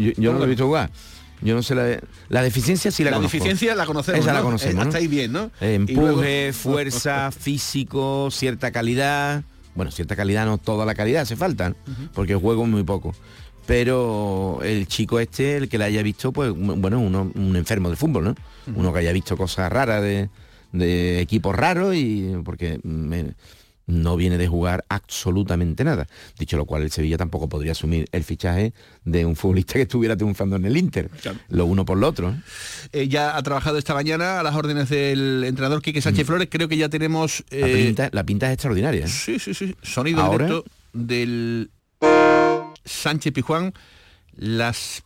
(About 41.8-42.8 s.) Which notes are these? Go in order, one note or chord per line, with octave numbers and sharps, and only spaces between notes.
D#3 F4